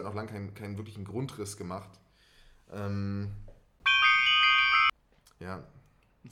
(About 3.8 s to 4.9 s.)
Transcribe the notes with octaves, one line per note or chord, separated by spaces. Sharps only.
C#6 G6 D7 D#7 G7
D#6 G6 C7 C#7
F#7
C7 D7
D7
D#6 E6 C7